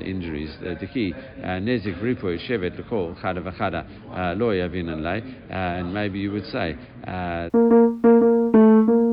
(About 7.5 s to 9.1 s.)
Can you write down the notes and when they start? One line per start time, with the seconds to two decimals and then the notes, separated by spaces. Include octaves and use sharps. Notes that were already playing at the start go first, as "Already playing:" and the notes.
7.54 A#3
7.71 A#3
8.04 A#3
8.21 A#3
8.54 A3
8.88 A#3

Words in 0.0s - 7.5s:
injuries. The key, nezik ripo shevet l'kol chada v'chada lo yavin and maybe you would say Uh,